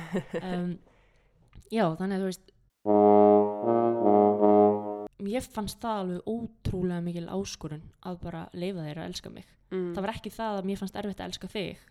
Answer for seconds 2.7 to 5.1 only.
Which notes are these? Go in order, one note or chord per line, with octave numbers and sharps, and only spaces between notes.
G#2
A#2
G#2
G#2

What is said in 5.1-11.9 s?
mér fannst það alveg ótrúlega mikil áskorun að bara leifa þér að elska mig. Mm. það var ekki það að mér fannst erfitt að elska þig.